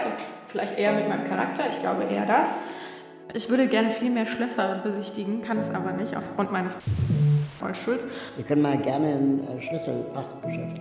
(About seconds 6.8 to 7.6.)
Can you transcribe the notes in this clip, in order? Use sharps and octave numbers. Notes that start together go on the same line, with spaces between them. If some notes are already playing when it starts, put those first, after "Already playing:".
F#2
A#2
D3